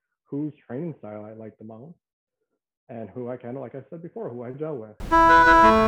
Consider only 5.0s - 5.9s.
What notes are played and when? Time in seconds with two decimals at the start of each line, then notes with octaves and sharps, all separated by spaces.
5.12 E4
5.29 B4
5.46 E4
5.63 A3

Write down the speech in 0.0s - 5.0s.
whose training style I like the most, and who I kind of, like I said before, who I gel with.